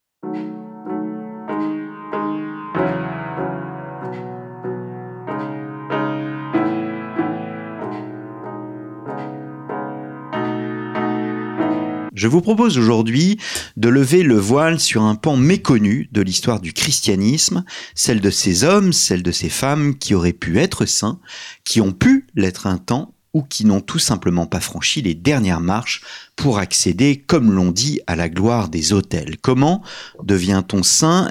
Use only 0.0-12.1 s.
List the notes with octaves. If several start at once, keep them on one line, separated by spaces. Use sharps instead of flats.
D#3 F#3 A3
D#3 F#3 A3
D#3 G#3 D#4
D#3 G#3 D#4
E2 C#3 F#3 C#4 E4
E2 C#3 F#3 C#4 E4
B2 F#3 B3
B2 F#3 B3
C#3 G#3 D#4
C#3 G#3 D#4
A2 E3 B3 E4
A2 E3 B3 E4
B2 G#3 D#4
B2 G#3 D#4
C#3 G#3 B3 D#4
C#3 G#3 B3 D#4
B2 A3 D#4
B2 A3 D#4
A2 E3 B3 D#4